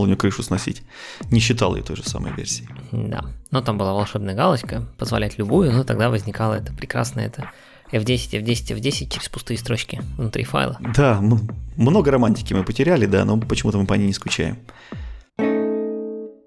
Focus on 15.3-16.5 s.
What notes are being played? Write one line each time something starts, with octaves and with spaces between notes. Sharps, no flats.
A3 C#4 D#4